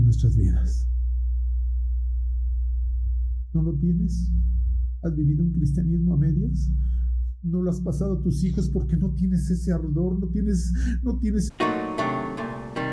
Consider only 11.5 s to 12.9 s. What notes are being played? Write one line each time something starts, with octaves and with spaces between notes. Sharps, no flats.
A#2 F#3 A3 D#4 F#4
C3 D#3 F#3 A3 D4
C2 A#2 A3
C3 D#3 G3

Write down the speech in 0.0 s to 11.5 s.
nuestras vidas. ¿No lo tienes? ¿Has vivido un cristianismo a medias? No lo has pasado a tus hijos porque no tienes ese ardor, no tienes, no tienes